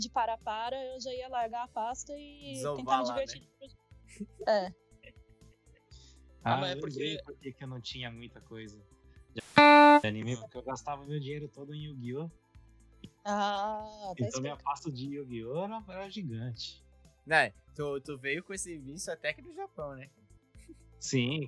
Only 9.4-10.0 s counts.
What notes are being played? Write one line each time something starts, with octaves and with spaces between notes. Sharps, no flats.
D4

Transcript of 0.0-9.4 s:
de para-para, eu já ia largar a pasta e Desovar tentar me divertir. Né? É. Ah, mas é porque... porque eu não tinha muita coisa de